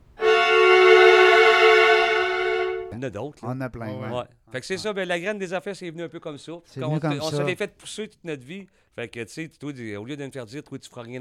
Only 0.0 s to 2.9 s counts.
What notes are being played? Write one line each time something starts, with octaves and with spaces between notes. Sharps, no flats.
F#4 A4 F5 F#5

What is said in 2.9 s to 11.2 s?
y en a d'autres. On a plein. Ah. Fait que c'est ça, ben, la graine des affaires, c'est venu un peu comme ça. On, comme on ça. se l'est fait pousser toute notre vie. Fait que, tu sais, toi, au lieu de me faire dire, toi, tu feras rien